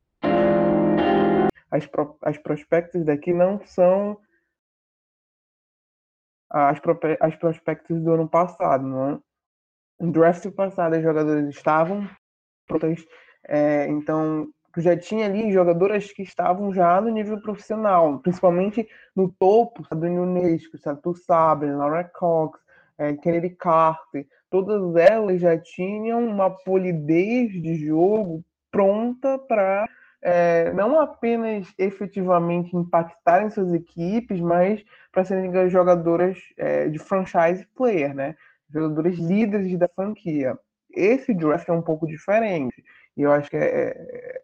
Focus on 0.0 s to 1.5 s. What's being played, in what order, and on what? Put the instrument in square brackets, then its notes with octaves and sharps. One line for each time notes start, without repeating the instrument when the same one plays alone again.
[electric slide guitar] E3 G#3 C4 F4 [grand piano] D4
[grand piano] D#4
[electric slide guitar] E3 G#3 C4 F4 [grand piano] G4
[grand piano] F#4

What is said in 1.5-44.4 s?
As, pro, as prospectos daqui não são as, as prospectos do ano passado. Não é? No draft passado, os jogadores estavam prontos, é, então já tinha ali jogadoras que estavam já no nível profissional, principalmente no topo, Sabrina Unesco, Satu Sabre, Laura Cox, é, Kennedy Carter, todas elas já tinham uma polidez de jogo pronta para é, não apenas efetivamente impactarem suas equipes, mas para serem jogadoras é, de franchise player, né? Jogadoras líderes da franquia. Esse draft é um pouco diferente. E eu acho que é, é,